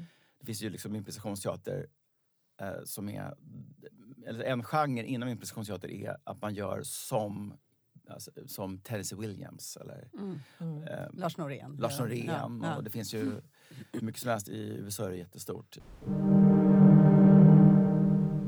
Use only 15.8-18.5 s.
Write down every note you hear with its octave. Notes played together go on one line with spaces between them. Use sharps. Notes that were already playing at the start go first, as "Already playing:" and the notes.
D3 D#3 G3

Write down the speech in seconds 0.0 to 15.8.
Det finns ju liksom improvisationsteater eh, som är... Eller en genre inom improvisationsteater är att man gör som, alltså, som Tennessee Williams eller eh, Lars Norén. Lars Norén. Ja, ja. Och det finns ju hur mycket som helst. I USA är det jättestort.